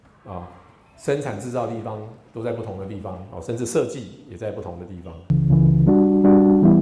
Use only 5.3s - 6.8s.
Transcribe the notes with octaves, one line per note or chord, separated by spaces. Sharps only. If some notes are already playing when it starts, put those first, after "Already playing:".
Already playing: C#2 C#3 E3
C#2 C#3 E3
G3 D4 F#4
G3 D4 F#4
E3 G3 B3 E4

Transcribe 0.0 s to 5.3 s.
啊。生产制造地方都在不同的地方哦，甚至设计也在不同的地方